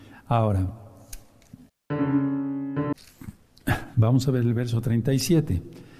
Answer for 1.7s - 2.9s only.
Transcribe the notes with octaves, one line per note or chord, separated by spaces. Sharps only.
D3
C#3
D3